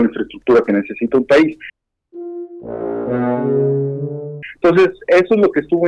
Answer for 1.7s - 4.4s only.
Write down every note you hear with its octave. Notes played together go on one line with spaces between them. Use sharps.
F4
A#1
B2
C#3
D3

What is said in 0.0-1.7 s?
la infraestructura que necesita un país.